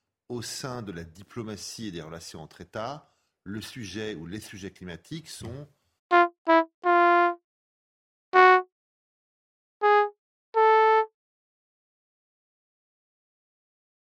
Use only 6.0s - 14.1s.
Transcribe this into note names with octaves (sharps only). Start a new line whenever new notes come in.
F4
E4
F4
F#4
G#4
A4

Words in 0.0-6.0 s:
au sein de la diplomatie et des relations entre États, le sujet ou les sujets climatiques sont